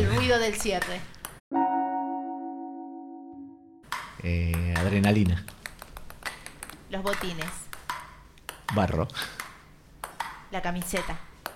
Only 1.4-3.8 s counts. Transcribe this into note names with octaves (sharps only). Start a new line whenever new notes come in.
C#4 E4 F#5 A#5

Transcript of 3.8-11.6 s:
Eh, adrenalina. Los botines. Barro. La camiseta.